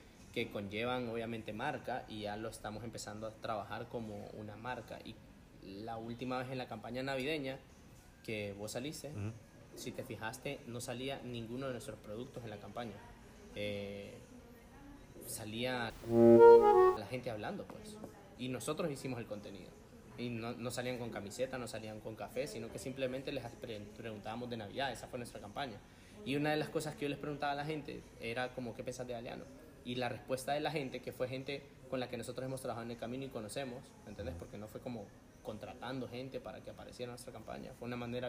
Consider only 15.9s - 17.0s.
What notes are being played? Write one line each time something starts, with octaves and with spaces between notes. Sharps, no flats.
A#2
A#4
G#4
F#4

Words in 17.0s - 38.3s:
la gente hablando, pues. Y nosotros hicimos el contenido. Y no, no salían con camiseta, no salían con café, sino que simplemente les pre- preguntábamos de Navidad. Esa fue nuestra campaña. Y una de las cosas que yo les preguntaba a la gente era como, ¿qué pensás de Galeano? Y la respuesta de la gente, que fue gente con la que nosotros hemos trabajado en el camino y conocemos, ¿entendés? Porque no fue como contratando gente para que apareciera en nuestra campaña. Fue una manera